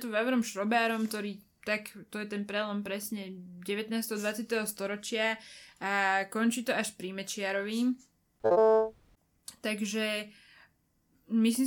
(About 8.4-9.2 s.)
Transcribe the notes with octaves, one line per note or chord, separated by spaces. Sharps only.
A2
F3
A3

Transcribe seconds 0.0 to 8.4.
tu Vavrom Šrobárom, ktorý tak to je ten prelom presne 19. 20. storočia a končí to až pri Mečiarovi.